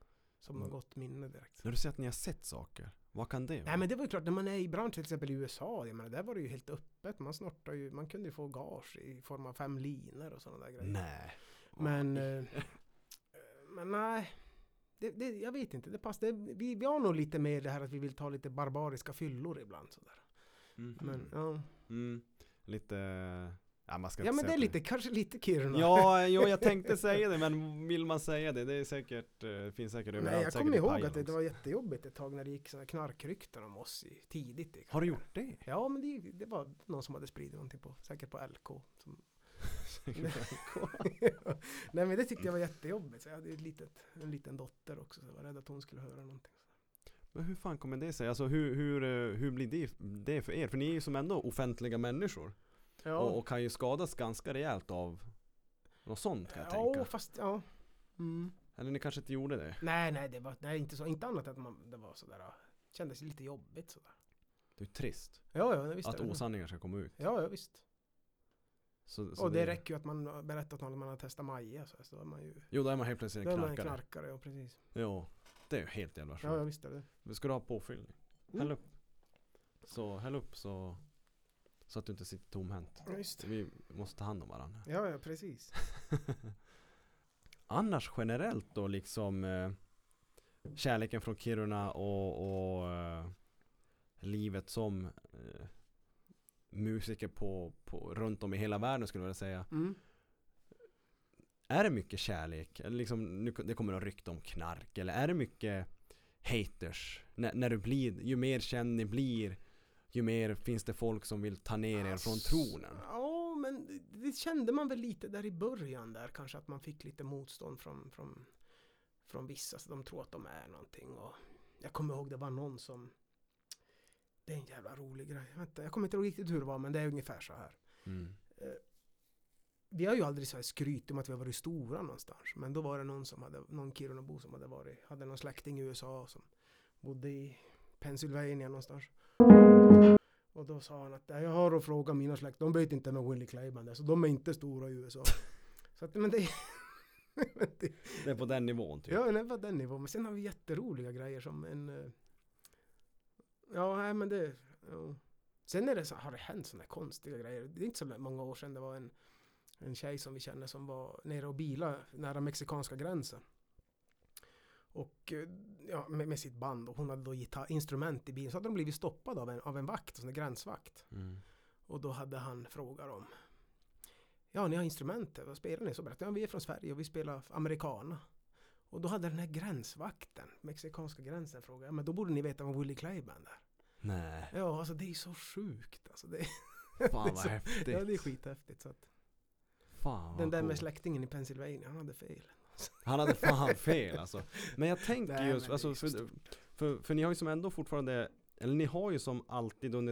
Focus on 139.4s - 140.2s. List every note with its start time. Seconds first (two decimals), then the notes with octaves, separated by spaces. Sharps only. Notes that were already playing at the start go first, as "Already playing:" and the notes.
Already playing: A#3 B3
139.50 G#3
139.90 G#3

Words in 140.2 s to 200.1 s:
Och då sa han att "Nej, jag har att fråga mina släkt, de vet inte vem Willie Clayman är, så de är inte stora i USA. så att, men det, men det Det är på den nivån typ Ja, det var den nivån. Men sen har vi jätteroliga grejer som en... eh, Ja, nej men det... Ja. Sen är det så, har det hänt sådana konstiga grejer. Det är inte så många år sedan det var en, en tjej som vi känner som var nere och bila nära mexikanska gränsen. Och eh, ja, med, med sitt band och hon hade då gitarr, instrument i bilen. Så hade de blivit stoppade av en, av en vakt, en gränsvakt. mm. Och då hade han frågat dem Ja, ni har instrument, vad spelar ni? Så berättade jag, ja, vi är från Sverige och vi spelar americana. Och då hade den här gränsvakten, mexikanska gränsen, frågat, ja, men då borde ni veta vad Willie Clayban är. Nej, Ja, alltså det är så sjukt. Alltså, det, fan vad så- häftigt ja, det är skithäftigt. Så att, Fan den där med coolt. släktingen i Pennsylvania, han hade fel. Han hade fan fel alltså. Men jag tänker Nej, just, alltså, för, för, för ni har ju som ändå fortfarande eller ni har ju som alltid under